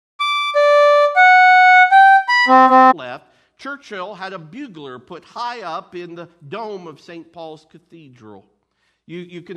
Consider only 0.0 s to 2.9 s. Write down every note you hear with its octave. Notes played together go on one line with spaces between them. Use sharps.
D6
D5
F#5
G5
B5
C4
C4